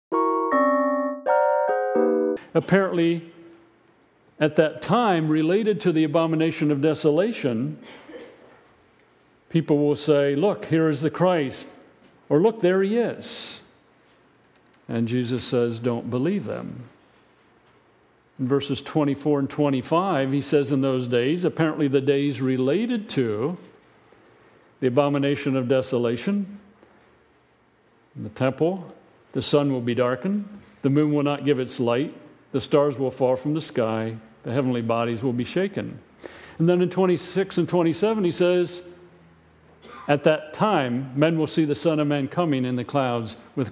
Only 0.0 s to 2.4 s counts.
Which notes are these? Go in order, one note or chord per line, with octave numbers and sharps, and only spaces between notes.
E4 F#4 A#4 A#5 C#6
C4 C#4 D5 C#6 E6 A#6
C5 D5 F#5 A#5 F6
G#4 C5 F#5 G6
A#3 D#4 G4 B4